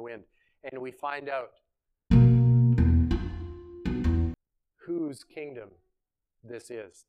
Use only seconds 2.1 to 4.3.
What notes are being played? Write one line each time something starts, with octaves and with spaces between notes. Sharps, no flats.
B2 A#3
E2
F4
B1
E2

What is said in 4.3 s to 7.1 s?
whose kingdom this is